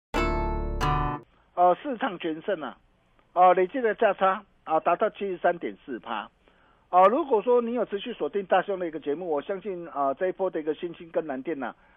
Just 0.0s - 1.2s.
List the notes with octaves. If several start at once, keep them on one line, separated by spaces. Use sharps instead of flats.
D1 A#2 A3 D4 E4 A4
B2 D3